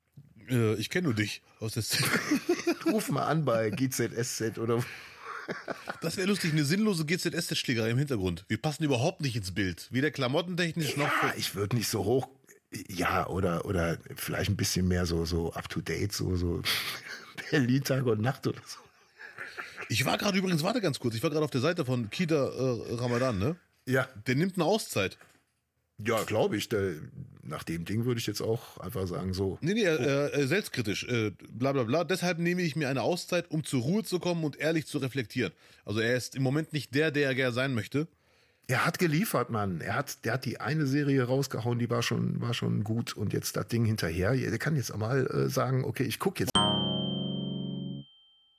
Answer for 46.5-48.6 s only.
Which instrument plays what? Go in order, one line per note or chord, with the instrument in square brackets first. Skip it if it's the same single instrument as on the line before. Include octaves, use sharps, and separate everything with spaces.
[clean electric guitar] C#2 [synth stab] G#2 [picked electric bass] F#3 [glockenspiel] G7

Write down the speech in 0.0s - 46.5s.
Äh, Ich kenne nur dich aus der Szene. Ruf mal an bei GZSZ oder Das wäre lustig, eine sinnlose GZSZ-Schlägerei im Hintergrund. Wir passen überhaupt nicht ins Bild. Weder klamottentechnisch noch. Ja, ich würde nicht so hoch. Ja, oder, oder vielleicht ein bisschen mehr so, so up to date, so, so Berlin Tag und Nacht oder so. Ich war gerade übrigens, warte ganz kurz, ich war gerade auf der Seite von Kita äh, Ramadan, ne? Ja. Der nimmt eine Auszeit. Ja, glaube ich. Der, nach dem Ding würde ich jetzt auch einfach sagen, so. Nee, nee, äh, äh, selbstkritisch, äh, bla bla bla. Deshalb nehme ich mir eine Auszeit, um zur Ruhe zu kommen und ehrlich zu reflektieren. Also er ist im Moment nicht der, der er gerne sein möchte. Er hat geliefert, Mann. Er hat, der hat die eine Serie rausgehauen, die war schon, war schon gut. Und jetzt das Ding hinterher. Der kann jetzt auch mal äh, sagen, okay, ich gucke jetzt.